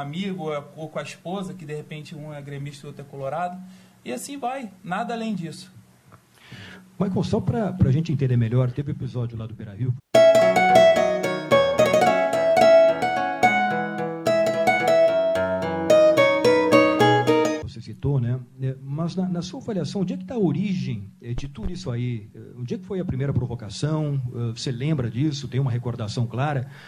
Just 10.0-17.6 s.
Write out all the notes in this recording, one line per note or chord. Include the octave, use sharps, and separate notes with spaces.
C#4 E5
E5
F#3
F#5
E2
E5
F#3 D#5
D#3 C#5
E2 C#5
F#3 D#5
C#5
D#5
F#5
C#4 E5
E2 E5
F#5
C#4 E5
E2
F#5
C#4
G#3 F#5
E3
E3
G#3 E5
E5
E3
F#5
E3
E5
F#2
F#2
E3
F#2 D#5
D#4 C#5
F#2 B4
D#4 C#5
B2 G#4
D#4 A#4
D#5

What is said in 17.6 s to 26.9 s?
você citou, né? É, mas na, na sua avaliação, onde é que está a origem é, de tudo isso aí? É, onde é que foi a primeira provocação? Você lembra disso? Tem uma recordação clara?